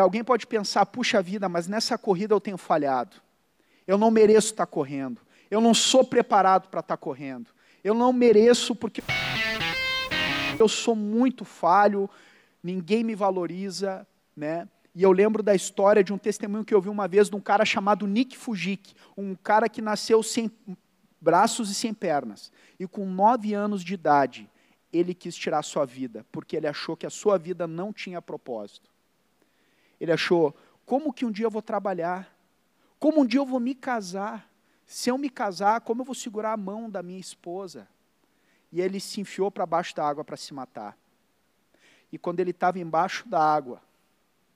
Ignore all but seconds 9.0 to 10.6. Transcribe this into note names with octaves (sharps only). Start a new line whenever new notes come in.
C3 F#5
A3
E3
C5
F2 D#4
C#3 D#4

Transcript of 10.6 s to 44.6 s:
eu sou muito falho, ninguém me valoriza, né? E eu lembro da história de um testemunho que eu vi uma vez de um cara chamado Nick Fujik, um cara que nasceu sem braços e sem pernas. E com nove anos de idade, ele quis tirar a sua vida, porque ele achou que a sua vida não tinha propósito. Ele achou, como que um dia eu vou trabalhar? Como um dia eu vou me casar? Se eu me casar, como eu vou segurar a mão da minha esposa? E ele se enfiou para baixo da água para se matar. E quando ele estava embaixo da água,